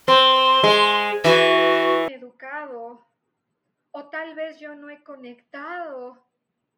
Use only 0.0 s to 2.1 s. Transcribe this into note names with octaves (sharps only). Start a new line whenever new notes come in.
C4 C6
G#3
E3 F#4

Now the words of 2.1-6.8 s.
educado o tal vez yo no he conectado